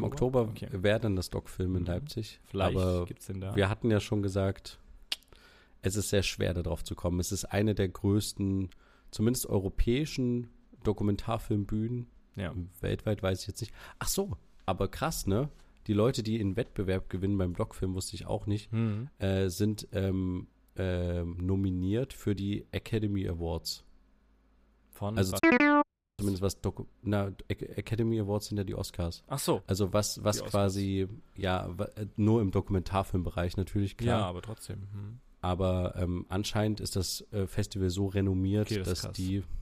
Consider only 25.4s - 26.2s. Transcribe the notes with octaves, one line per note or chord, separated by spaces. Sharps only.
E4
B3
D4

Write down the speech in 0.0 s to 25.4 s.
Im Oktober Okay. wäre dann das Doc-Film in Mhm. Leipzig. Vielleicht Aber gibt's den da. wir hatten ja schon gesagt, es ist sehr schwer, darauf zu kommen. Es ist eine der größten, zumindest europäischen Dokumentarfilmbühnen. ja. Weltweit weiß ich jetzt nicht. Ach so, aber krass, ne? Die Leute, die in Wettbewerb gewinnen beim Doc-Film, wusste ich auch nicht, Mhm. äh, sind ähm, ähm, nominiert für die Academy Awards. Von Also was?